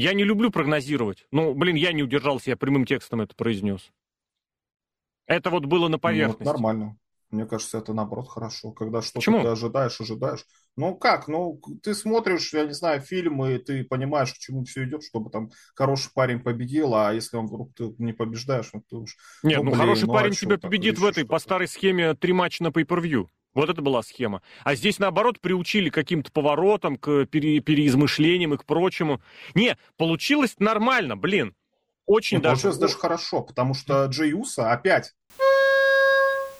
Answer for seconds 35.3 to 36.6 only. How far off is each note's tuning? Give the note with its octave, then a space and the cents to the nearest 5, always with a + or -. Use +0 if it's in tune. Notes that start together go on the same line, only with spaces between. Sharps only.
C#5 -35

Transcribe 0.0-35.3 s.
Я не люблю прогнозировать. Ну, блин, я не удержался, я прямым текстом это произнес. Это вот было на поверхности. Ну, вот нормально. Мне кажется, это наоборот хорошо, когда что-то ты ожидаешь, ожидаешь. Ну как, ну ты смотришь, я не знаю, фильмы, и ты понимаешь, к чему все идет, чтобы там хороший парень победил, а если он вдруг ты не побеждаешь, ну ты уж... Нет, ну, ну блин, хороший ну, парень а тебя победит в этой, по старой схеме, три матча на pay-per-view. Вот это была схема. А здесь, наоборот, приучили к каким-то поворотам, к пере, переизмышлениям и к прочему. Не, получилось нормально, блин. Очень ну, даже... Получилось даже хорошо, потому что Джей Уса опять